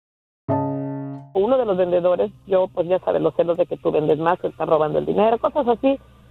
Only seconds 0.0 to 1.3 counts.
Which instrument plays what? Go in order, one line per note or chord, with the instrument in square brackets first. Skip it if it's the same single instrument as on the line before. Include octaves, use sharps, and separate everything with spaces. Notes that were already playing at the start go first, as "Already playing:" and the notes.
[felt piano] C#3 D#5 A5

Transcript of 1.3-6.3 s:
Uno de los vendedores, yo, pues ya sabes, los celos de que tú vendes más, que estás robando el dinero, cosas así.